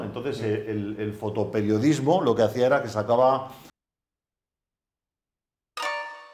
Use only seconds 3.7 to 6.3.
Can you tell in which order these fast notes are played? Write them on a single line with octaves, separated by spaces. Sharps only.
D#6 A#5 D5 C#6